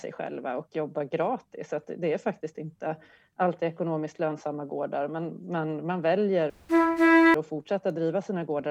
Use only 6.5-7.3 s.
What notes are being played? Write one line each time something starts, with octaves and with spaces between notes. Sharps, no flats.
E4
E4